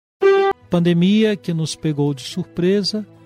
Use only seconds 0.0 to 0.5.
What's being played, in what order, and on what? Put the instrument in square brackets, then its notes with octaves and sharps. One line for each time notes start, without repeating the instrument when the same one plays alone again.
[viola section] G4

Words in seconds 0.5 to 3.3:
Pandemia que nos pegou de surpresa